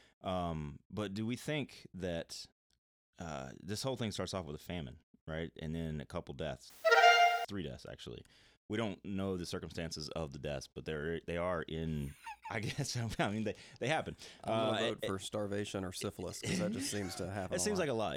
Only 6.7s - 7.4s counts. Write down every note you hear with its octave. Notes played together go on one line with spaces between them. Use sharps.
E5
A#4
G5
F5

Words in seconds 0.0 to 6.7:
Um, but do we think that uh, this whole thing starts off with a famine, right, and then a couple deaths,